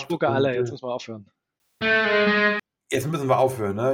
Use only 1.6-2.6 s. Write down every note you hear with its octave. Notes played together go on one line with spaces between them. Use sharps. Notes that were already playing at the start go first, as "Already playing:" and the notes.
A3
G#3
G#3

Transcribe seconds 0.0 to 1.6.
die Spucke alle, jetzt äh, müssen wir aufhören.